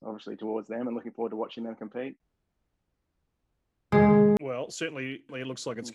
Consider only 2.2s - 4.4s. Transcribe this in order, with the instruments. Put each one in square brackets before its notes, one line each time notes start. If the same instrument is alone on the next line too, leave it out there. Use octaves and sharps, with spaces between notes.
[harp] G#3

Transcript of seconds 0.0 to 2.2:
obviously towards them and looking forward to watching them compete.